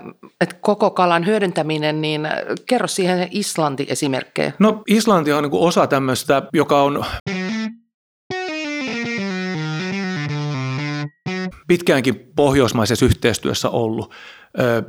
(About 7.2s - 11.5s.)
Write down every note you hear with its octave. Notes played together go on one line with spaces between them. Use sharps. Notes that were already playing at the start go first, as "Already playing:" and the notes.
G3
F#3
A3
F#4
D#4
D4
C4
A3
A#3
A#3
G3
F#3
D#3
F#3
G3
F#3
D3
D3
C3
D3
F#3